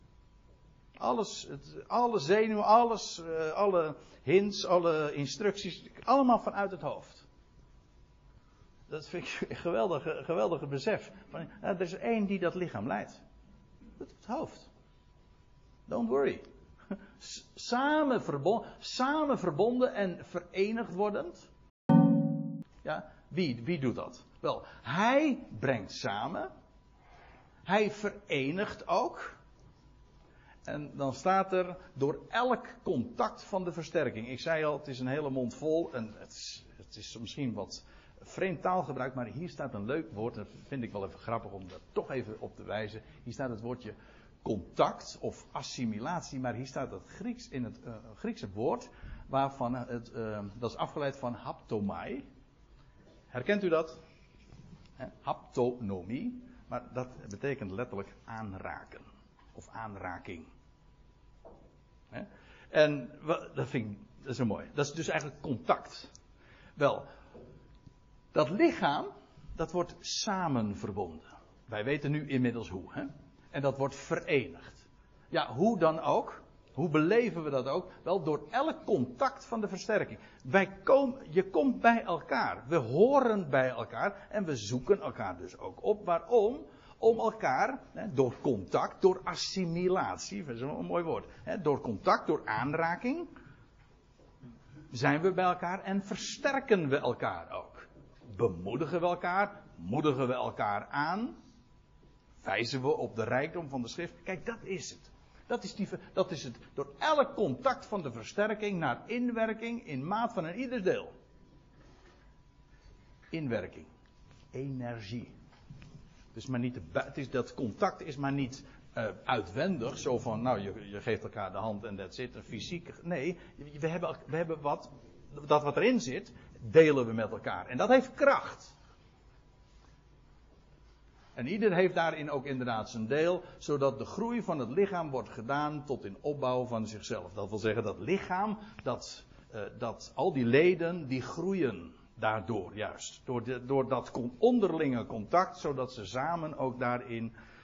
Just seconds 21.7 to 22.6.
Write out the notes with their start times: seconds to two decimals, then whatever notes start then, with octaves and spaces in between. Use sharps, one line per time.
21.89 D#3 F3 A3 A#3 C#4